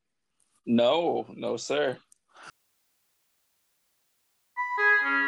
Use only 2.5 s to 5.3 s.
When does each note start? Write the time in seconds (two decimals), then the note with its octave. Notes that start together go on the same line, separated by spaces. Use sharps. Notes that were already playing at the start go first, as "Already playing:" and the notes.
4.57 B5
4.78 G#4
5.04 C#4